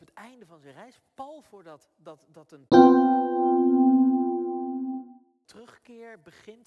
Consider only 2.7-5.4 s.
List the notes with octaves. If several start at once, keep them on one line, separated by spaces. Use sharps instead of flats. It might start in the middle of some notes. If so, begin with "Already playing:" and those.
B3 C4 F4 G5